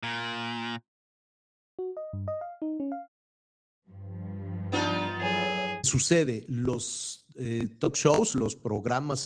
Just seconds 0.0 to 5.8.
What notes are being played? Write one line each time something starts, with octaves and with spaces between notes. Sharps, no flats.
A#2
F#4
D#5
G2
D#5
F5
D#4
C#4
F5
G2 F3
B3 D4 D#4 F4
E2 A2 F#3 G#4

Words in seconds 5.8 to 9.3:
sucede. Los eh, talk shows, los programas